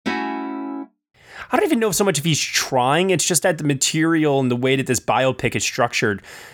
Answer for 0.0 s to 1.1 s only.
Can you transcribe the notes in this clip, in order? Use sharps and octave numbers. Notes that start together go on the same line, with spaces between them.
A3 C#4 E4 F#4 E5 G#5